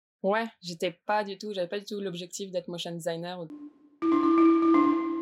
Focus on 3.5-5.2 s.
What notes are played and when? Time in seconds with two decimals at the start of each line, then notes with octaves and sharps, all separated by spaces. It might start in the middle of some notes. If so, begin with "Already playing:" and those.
Already playing: D4
4.02 E4
4.12 D4
4.23 E4
4.38 E4
4.62 E4
4.74 D4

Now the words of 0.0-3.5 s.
Ouais, j'étais pas du tout, j'avais pas du tout l'objectif d'être motion designer ou de